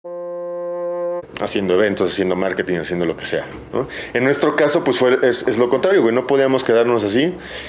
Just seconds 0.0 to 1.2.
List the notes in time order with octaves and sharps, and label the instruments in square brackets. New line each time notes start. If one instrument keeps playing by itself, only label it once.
[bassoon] F3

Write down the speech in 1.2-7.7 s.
haciendo eventos, haciendo marketing, haciendo lo que sea. En nuestro caso, pues fue, es, es lo contrario, güey, no podíamos quedarnos así